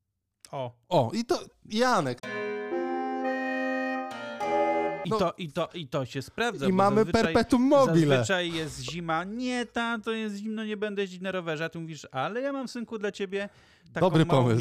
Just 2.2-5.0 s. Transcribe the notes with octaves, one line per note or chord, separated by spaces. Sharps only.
G#3 B3 C5
C4 F4
C4 D#5
A#3 D4
E2 G4 G#4 D5 G#5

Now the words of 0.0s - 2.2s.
O. O, i to Janek.